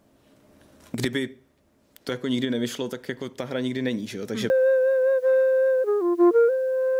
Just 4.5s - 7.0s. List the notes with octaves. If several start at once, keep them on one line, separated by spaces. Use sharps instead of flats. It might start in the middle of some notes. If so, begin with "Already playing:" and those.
Already playing: C5
C5
G#4
F4
F4
A#4
C5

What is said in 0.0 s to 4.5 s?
kdyby to jako nikdy nevyšlo, tak jako ta hra nikdy není, že jo? takže hmm.